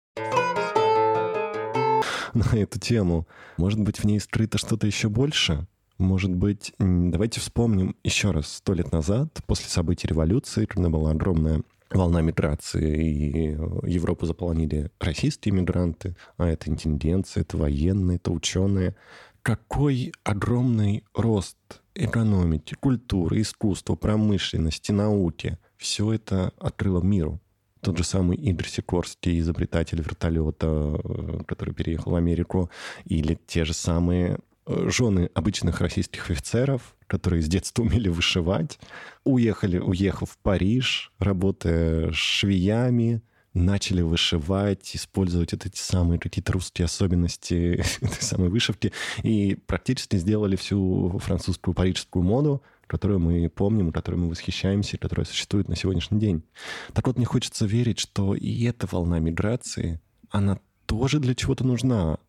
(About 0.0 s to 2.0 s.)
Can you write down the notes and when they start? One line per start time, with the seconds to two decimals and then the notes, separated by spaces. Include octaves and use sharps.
0.17 A2
0.32 C5
0.36 F3 B4
0.56 G#3 A#4
0.75 A2 A4
0.95 A2
1.15 F3
1.34 G#3
1.54 A2
1.74 C3 A4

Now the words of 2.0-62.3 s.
на эту тему, может быть, в ней скрыто что-то еще больше, может быть, давайте вспомним еще раз, сто лет назад, после событий революции, когда была огромная волна миграции, и э, Европу заполонили российские мигранты, а это интеллигенция, это военные, это ученые. Какой огромный рост экономики, культуры, искусства, промышленности, науки. Все это открыло миру. Тот же самый Игорь Сикорский, изобретатель вертолета, э, который переехал в Америку, или те же самые э, жены обычных российских офицеров, которые с детства умели вышивать, уехали, уехав в Париж, работая швеями, начали вышивать, использовать вот эти самые какие-то русские особенности этой самой вышивки и практически сделали всю французскую парижскую моду, которую мы помним, которой мы восхищаемся, которая существует на сегодняшний день. Так вот, мне хочется верить, что и эта волна миграции, она тоже для чего-то нужна.